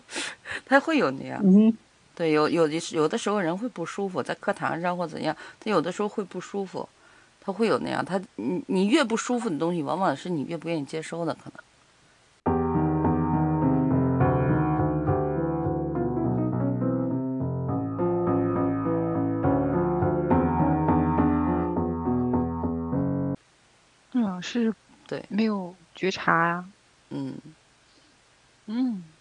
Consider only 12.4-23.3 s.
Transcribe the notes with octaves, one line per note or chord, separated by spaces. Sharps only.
E2 G4
D#3
E2
D#3
C3
F1
D2
D#3
D2
D2 G4
E3
D2
B2 F4
E4
B1
D#4
B1
C#4
E3 C4
C3
F1
A1
F3
A1
A1
E3
A1
D2 C#4
F3
D2
E2 C4
D#3 C#4
E2 D4
E2 D4
F3
E2
B2
E2
E2
F#1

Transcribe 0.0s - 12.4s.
他会有那样，对，有有的有的时候人会不舒服，在课堂上或怎样，他有的时候会不舒服，他会有那样。他你你越不舒服的东西，往往是你越不愿意接收的，可能。